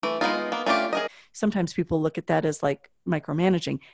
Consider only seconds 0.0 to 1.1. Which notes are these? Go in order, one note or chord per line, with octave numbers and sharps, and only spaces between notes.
E3 A3
G#3 B3 D#4 F4
A#3 B3
A3 C#4 D4 F4 G4
G#4 A#4 D#5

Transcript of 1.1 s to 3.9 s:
sometimes people look at that as like micromanaging.